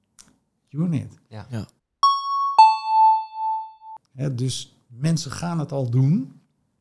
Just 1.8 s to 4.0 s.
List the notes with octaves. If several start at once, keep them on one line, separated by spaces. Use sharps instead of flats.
C#6
A5